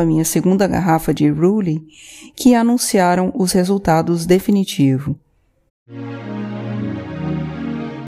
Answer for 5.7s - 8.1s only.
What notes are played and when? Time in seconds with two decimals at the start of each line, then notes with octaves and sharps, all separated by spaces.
5.86 A#2 A#3 C#4
6.14 A#2 G#3 D#4
6.44 A#2 G#3 C#4
6.73 F#2 F#3 D#4
7.03 D#2 D#3 F#3 D#4
7.32 D#2 D#3 A#3 C#4
7.61 C#3 A#3 D#4